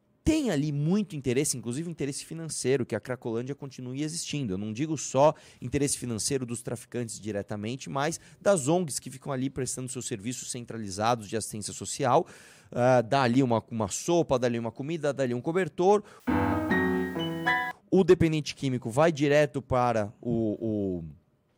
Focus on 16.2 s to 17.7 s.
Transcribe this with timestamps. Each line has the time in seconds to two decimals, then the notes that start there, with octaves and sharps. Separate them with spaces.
16.27 E2 G2
16.51 D#4
16.69 F2 F#3 A#6
17.15 E3 F#7
17.45 F#5 B5 G#6 A6 B6